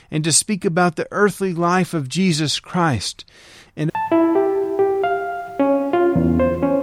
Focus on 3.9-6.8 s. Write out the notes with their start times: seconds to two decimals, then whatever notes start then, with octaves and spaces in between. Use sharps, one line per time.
3.95 A5
4.12 E4
4.35 G4
4.79 G4
5.04 F5
5.59 C#4
5.93 F4
6.16 E2
6.40 C5
6.63 C#4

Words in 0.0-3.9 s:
and to speak about the earthly life of Jesus Christ. And